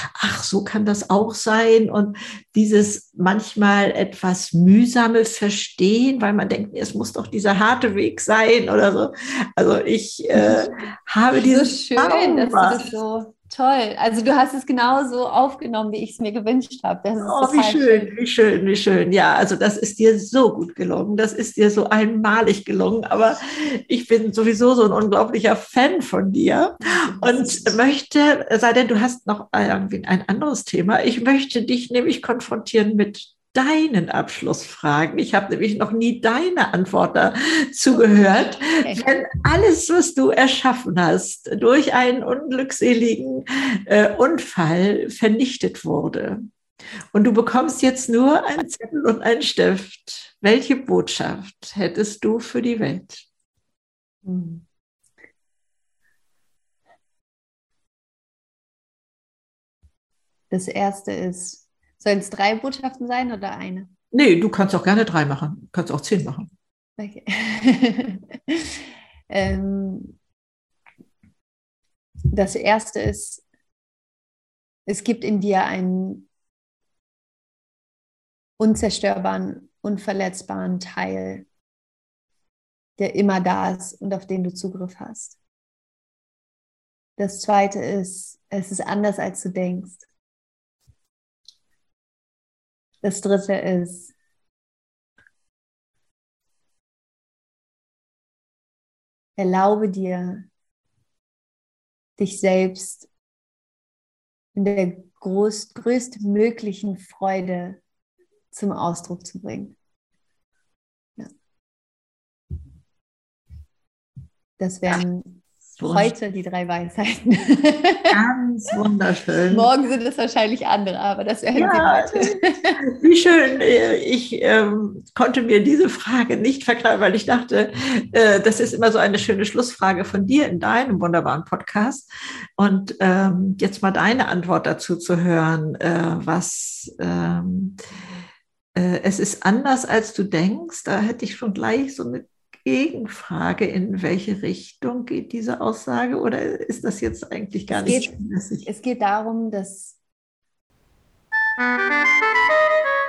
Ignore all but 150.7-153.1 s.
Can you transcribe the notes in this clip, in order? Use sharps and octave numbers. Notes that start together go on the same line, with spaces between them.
A5
B3
G4
D4
C6
A4
B5
D#5
D#5
C#5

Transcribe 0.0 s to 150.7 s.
ach, so kann das auch sein. Und dieses manchmal etwas mühsame Verstehen, weil man denkt, es muss doch dieser harte Weg sein oder so. Also ich äh, habe dieses so schön, dass du das so Toll. Also du hast es genauso aufgenommen, wie ich es mir gewünscht habe. oh, wie schön, schön, wie schön, wie schön. Ja, also das ist dir so gut gelungen. Das ist dir so einmalig gelungen. Aber ich bin sowieso so ein unglaublicher Fan von dir und möchte, sei denn, du hast noch irgendwie ein anderes Thema. Ich möchte dich nämlich konfrontieren mit deinen Abschlussfragen. Ich habe nämlich noch nie deine Antwort dazu gehört. Okay. Wenn alles, was du erschaffen hast, durch einen unglückseligen äh, Unfall vernichtet wurde und du bekommst jetzt nur einen Zettel und einen Stift, welche Botschaft hättest du für die Welt? Hm. Das erste ist, Sollen es drei Botschaften sein oder eine? Nee, du kannst auch gerne drei machen. Du kannst auch zehn machen. Okay. ähm, das erste ist, es gibt in dir einen unzerstörbaren, unverletzbaren Teil, der immer da ist und auf den du Zugriff hast. Das zweite ist, es ist anders, als du denkst. Das dritte ist, erlaube dir, dich selbst in der groß, größtmöglichen Freude zum Ausdruck zu bringen. Ja. Das wären Heute die drei Weisheiten. Ganz wunderschön. Morgen sind es wahrscheinlich andere, aber das wäre ja, heute. Wie schön. Äh, ich ähm, konnte mir diese Frage nicht verkleiden, weil ich dachte, äh, das ist immer so eine schöne Schlussfrage von dir in deinem wunderbaren Podcast. Und ähm, jetzt mal deine Antwort dazu zu hören, äh, was ähm, äh, es ist anders, als du denkst. Da hätte ich schon gleich so eine Gegenfrage, in welche Richtung geht diese Aussage oder ist das jetzt eigentlich gar es nicht geht, Es geht darum, dass,